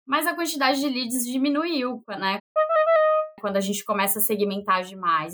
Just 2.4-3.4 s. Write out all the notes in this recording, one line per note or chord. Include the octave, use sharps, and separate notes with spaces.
D#5
E5
D#5
E5
D#5